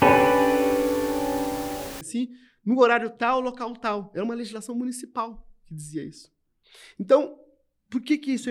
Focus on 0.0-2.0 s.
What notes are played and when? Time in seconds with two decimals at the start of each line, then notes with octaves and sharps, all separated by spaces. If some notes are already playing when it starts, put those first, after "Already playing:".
0.02 C#4 D4 G4 A4 B4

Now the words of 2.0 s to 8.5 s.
assim, no horário tal, local tal. Era uma legislação municipal que dizia isso. Então, por que, que isso é